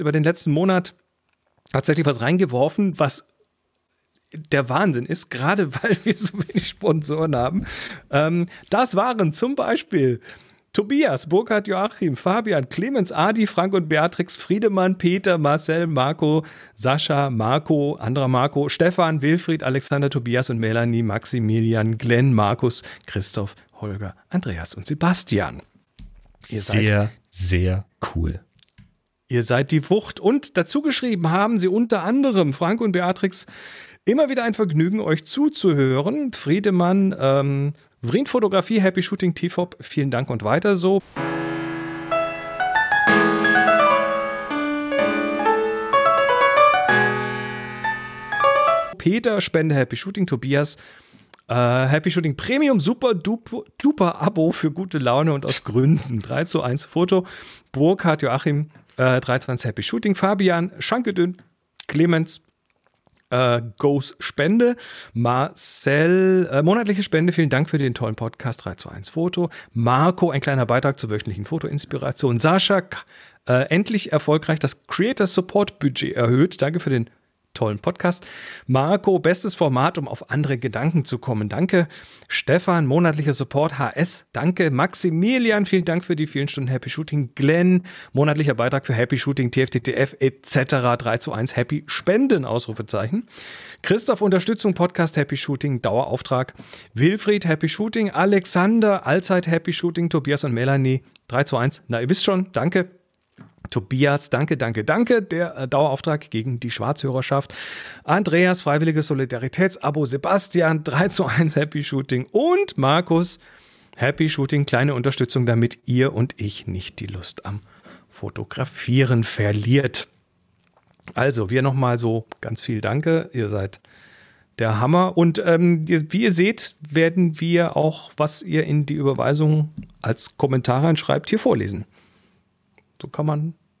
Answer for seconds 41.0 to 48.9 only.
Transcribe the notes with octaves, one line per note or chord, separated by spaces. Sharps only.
E2 C#3 E3
E5 E6
F#5 F#6
A5 A6
G#5 G#6
A2 E3 G#3 G#5 G#6
G#6
F#5 F#6
E5 E6
D5 D6
B5
C#5 C#6
D4 D5
C#5
A2 G#3 D4 D5
G#5
A4 A5
C#5 C#6
E5 E6
C#5 C#6
B4 B5
C#5 C#6
D5 D6
F#5 F#6
B2 G#3 G#5 G#6
A5 A6
G#5 G#6
D6
C#5 C#6
D5 D6
E5 E6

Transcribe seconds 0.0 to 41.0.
über den letzten Monat tatsächlich was reingeworfen, was der Wahnsinn ist, gerade weil wir so wenig Sponsoren haben. Ähm, das waren zum Beispiel Tobias, Burkhard, Joachim, Fabian, Clemens, Adi, Frank und Beatrix, Friedemann, Peter, Marcel, Marco, Sascha, Marco, anderer Marco, Stefan, Wilfried, Alexander, Tobias und Melanie, Maximilian, Glenn, Markus, Christoph, Holger, Andreas und Sebastian. Ihr Sehr, sehr cool. Ihr seid die Wucht. Und dazu geschrieben haben sie unter anderem Frank und Beatrix immer wieder ein Vergnügen, euch zuzuhören. Friedemann, ähm, Vrind Fotografie, Happy Shooting, TFOP, vielen Dank und weiter so.